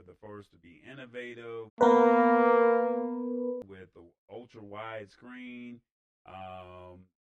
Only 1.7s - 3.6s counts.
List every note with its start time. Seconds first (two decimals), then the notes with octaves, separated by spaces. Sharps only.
1.81 A#3 B3 A#4 B4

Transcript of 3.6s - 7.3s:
with the ultra wide screen. Um,